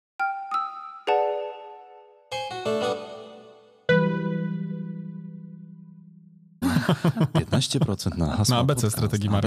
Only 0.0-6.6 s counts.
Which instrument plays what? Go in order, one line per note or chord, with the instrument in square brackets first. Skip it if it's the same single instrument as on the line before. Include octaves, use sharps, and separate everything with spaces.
[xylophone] G5 F6
D#6 E6
G#4 B4 D5 F#5 A5
[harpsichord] C5 G#5 C6 C#6
F#4
A3 D4 A4
G3 B3 D4 C#6 D#6
[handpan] E3 F#3 G3 [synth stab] B4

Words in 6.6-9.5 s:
15% na hasło Na ABC podcast. strategii marki.